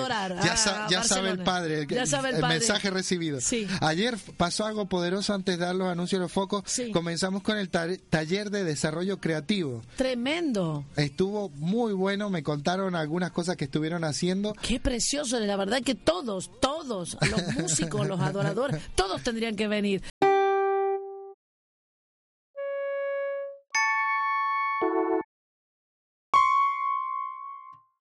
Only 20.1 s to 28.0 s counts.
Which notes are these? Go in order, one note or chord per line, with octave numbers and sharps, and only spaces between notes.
G4
C#5
A5 C#6 A6 C#7
E4 F#4 A4
C6 C#6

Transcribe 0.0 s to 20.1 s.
adorar ya a sa- ya sabe el padre, el, Ya sabe el el padre. mensaje recibido. Sí. Ayer pasó algo poderoso antes de dar los anuncios de los focos. Sí. Comenzamos con el ta- taller de desarrollo creativo. Tremendo. Estuvo muy bueno, me contaron algunas cosas que estuvieron haciendo. Qué precioso, la verdad que todos, todos, los músicos, los adoradores, todos tendrían que venir.